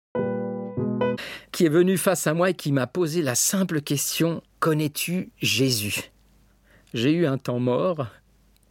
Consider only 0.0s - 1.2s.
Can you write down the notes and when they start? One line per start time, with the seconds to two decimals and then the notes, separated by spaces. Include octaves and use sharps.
0.15 A#2 G3 B4
0.77 B2 G#3
1.01 B4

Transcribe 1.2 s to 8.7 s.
qui est venue face à moi et qui m'a posé la simple question Connais-tu Jésus? J'ai eu un temps mort